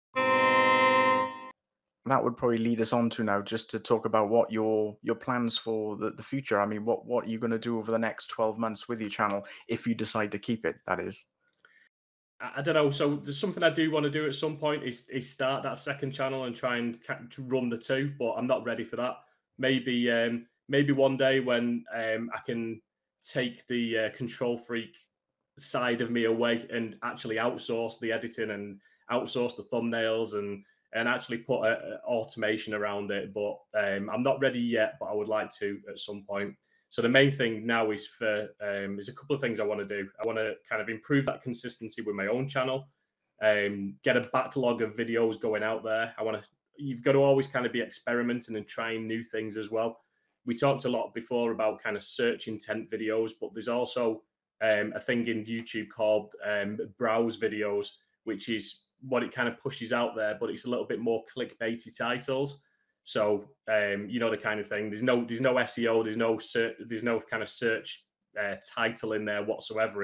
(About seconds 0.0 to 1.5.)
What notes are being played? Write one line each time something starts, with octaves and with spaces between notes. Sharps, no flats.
G#2 B2 C4 A#5 C6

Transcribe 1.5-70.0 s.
That would probably lead us on to now just to talk about what your your plans for the, the future. I mean, what what are you going to do over the next 12 months with your channel if you decide to keep it, that is. I don't know. So there's something I do want to do at some point is, is start that second channel and try and to run the two, but I'm not ready for that. Maybe um, maybe one day when um, I can take the uh, control freak side of me away and actually outsource the editing and outsource the thumbnails and and actually put a, a automation around it. But um, I'm not ready yet, but I would like to at some point. So the main thing now is for um, is a couple of things I want to do. I want to kind of improve that consistency with my own channel, um, get a backlog of videos going out there. I want to. You've got to always kind of be experimenting and trying new things as well. We talked a lot before about kind of search intent videos, but there's also um, a thing in YouTube called um, browse videos, which is what it kind of pushes out there, but it's a little bit more clickbaity titles. So um, you know the kind of thing. There's no there's no SEO. There's no search. There's no kind of search uh, title in there whatsoever.